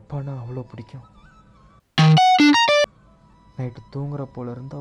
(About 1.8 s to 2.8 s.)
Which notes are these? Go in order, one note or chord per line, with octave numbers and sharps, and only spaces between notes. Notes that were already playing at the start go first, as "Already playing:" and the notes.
D#3
F#5
D4
A#5
D5